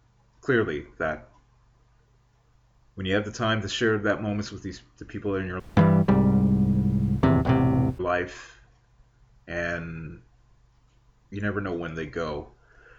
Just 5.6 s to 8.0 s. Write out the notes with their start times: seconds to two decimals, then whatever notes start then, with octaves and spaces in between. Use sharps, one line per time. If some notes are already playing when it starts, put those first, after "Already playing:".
5.77 G2 E3 G3
6.08 C2 G#2 G3
7.23 D#1 G#1 E2 C3
7.45 E1 A1 C3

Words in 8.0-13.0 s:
life and you never know when they go